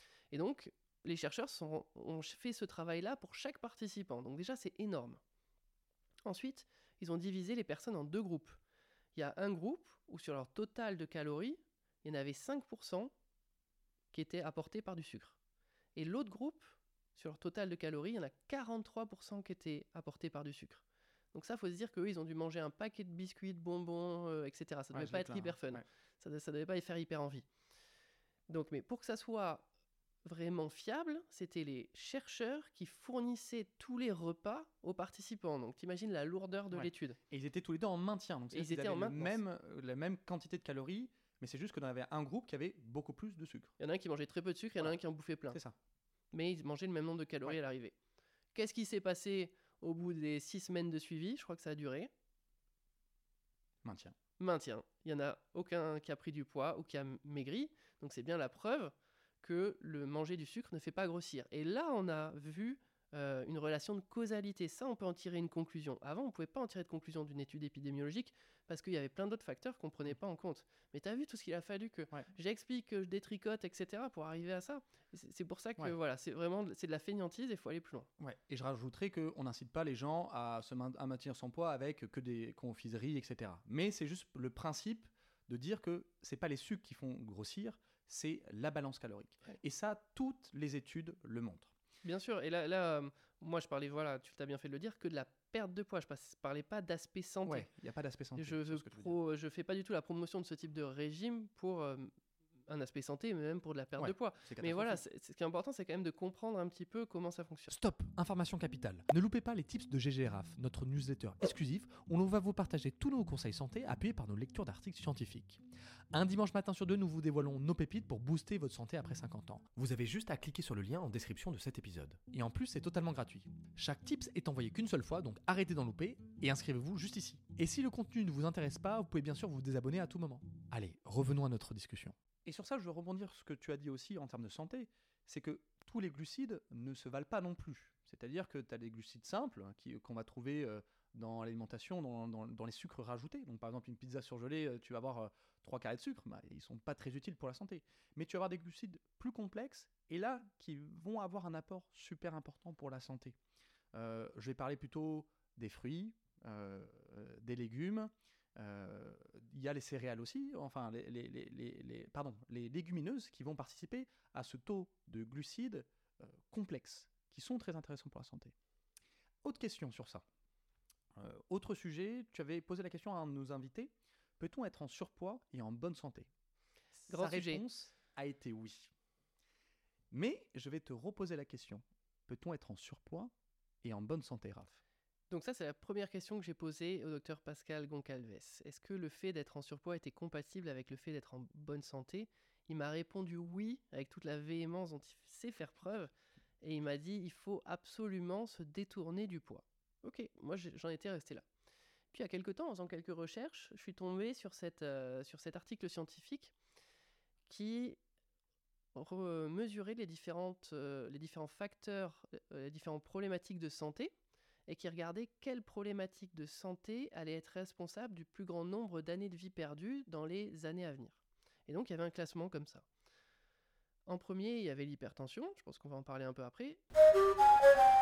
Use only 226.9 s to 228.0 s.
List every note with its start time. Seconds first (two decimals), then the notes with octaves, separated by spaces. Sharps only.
226.95 D#5
227.14 G4
227.38 G#5
227.62 C#5
227.77 G5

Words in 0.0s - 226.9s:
Et donc, les chercheurs sont- ont fait ce travail-là pour chaque participant. Donc déjà, c'est énorme. Ensuite, ils ont divisé les personnes en deux groupes. Il y a un groupe où sur leur total de calories, il y en avait 5% qui étaient apportés par du sucre. Et l'autre groupe, sur leur total de calories, il y en a 43% qui étaient apportés par du sucre. Donc ça, faut se dire qu'eux, ils ont dû manger un paquet de biscuits, de bonbons, euh, etc. Ça ne devait Ouais, pas être hyper fun. ouais. Ça ne devait pas y faire hyper envie. Donc, mais pour que ça soit vraiment fiable, c'était les chercheurs qui fournissaient tous les repas aux participants. Donc, t'imagines la lourdeur de Ouais. l'étude. Et ils étaient tous les deux en maintien. Donc, ils étaient en maintenance. même, euh, la même quantité de calories, mais c'est juste qu'on avait un groupe qui avait beaucoup plus de sucre. Il y en a un qui mangeait très peu de sucre, il y en a un qui en bouffait plein. C'est ça. Mais ils mangeaient le même nombre de calories Ouais. à l'arrivée. Qu'est-ce qui s'est passé au bout des six semaines de suivi? Je crois que ça a duré. Maintien. Maintien. Il n'y en a aucun qui a pris du poids ou qui a maigri. Donc c'est bien la preuve que le manger du sucre ne fait pas grossir. Et là, on a vu euh, une relation de causalité. Ça, on peut en tirer une conclusion. Avant, on ne pouvait pas en tirer de conclusion d'une étude épidémiologique parce qu'il y avait plein d'autres facteurs qu'on ne prenait pas en compte. Mais tu as vu tout ce qu'il a fallu que Ouais. j'explique, que je détricote, etc. pour arriver à ça. C'est pour ça que Ouais. voilà, c'est vraiment c'est de la feignantise et il faut aller plus loin. Ouais. Et je rajouterais qu'on n'incite pas les gens à, se main- à maintenir son poids avec que des confiseries, etc. Mais c'est juste le principe de dire que c'est pas les sucres qui font grossir, c'est la balance calorique. Ouais. Et ça, toutes les études le montrent. Bien sûr, et là, là euh, moi je parlais, voilà, tu t'as bien fait de le dire, que de la perte de poids. Je ne parlais pas d'aspect santé. Ouais, il n'y a pas d'aspect santé. je ne fais pas du tout la promotion de ce type de régime pour euh, un aspect santé, mais même pour de la perte Ouais, de poids. Mais voilà, ce qui est important, c'est quand même de comprendre un petit peu comment ça fonctionne. Stop, information capitale. Ne loupez pas les tips de GGRAF, notre newsletter exclusif où l'on va vous partager tous nos conseils santé appuyés par nos lectures d'articles scientifiques. Un dimanche matin sur deux, nous vous dévoilons nos pépites pour booster votre santé après 50 ans. Vous avez juste à cliquer sur le lien en description de cet épisode. Et en plus, c'est totalement gratuit. Chaque tips est envoyé qu'une seule fois, donc arrêtez d'en louper et inscrivez-vous juste ici. Et si le contenu ne vous intéresse pas, vous pouvez bien sûr vous désabonner à tout moment. Allez, revenons à notre discussion. Et sur ça, je veux rebondir sur ce que tu as dit aussi en termes de santé, c'est que tous les glucides ne se valent pas non plus. C'est-à-dire que tu as des glucides simples hein, qui- qu'on va trouver euh, dans l'alimentation, dans, les sucres rajoutés. Donc par exemple, une pizza surgelée, euh, tu vas avoir euh, trois carrés de sucre, bah, ils sont pas très utiles pour la santé. Mais tu vas avoir des glucides plus complexes, et là, qui vont avoir un apport super important pour la santé. Euh, je vais parler plutôt des fruits, euh, euh, des légumes, euh, il y a les céréales aussi, enfin les, les- les- les- les- pardon, les légumineuses qui vont participer à ce taux de glucides euh, complexes, qui sont très intéressants pour la santé. Autre question sur ça. Euh, autre sujet, tu avais posé la question à un de nos invités, peut-on être en surpoids et en bonne santé? Grand Sa sujet. réponse a été oui. Mais je vais te reposer la question, peut-on être en surpoids et en bonne santé, Raph? Donc ça, c'est la première question que j'ai posée au docteur Pascal Goncalves. Est-ce que le fait d'être en surpoids était compatible avec le fait d'être en bonne santé? Il m'a répondu oui, avec toute la véhémence dont il sait faire preuve. Et il m'a dit, il faut absolument se détourner du poids. Ok, moi j'en étais resté là. Puis il y a quelques temps, en faisant quelques recherches, je suis tombé euh, sur cet article scientifique qui mesurait euh, les différents facteurs, euh, les différentes problématiques de santé et qui regardait quelles problématiques de santé allaient être responsables du plus grand nombre d'années de vie perdues dans les années à venir. Et donc il y avait un classement comme ça. En premier, il y avait l'hypertension, je pense qu'on va en parler un peu après,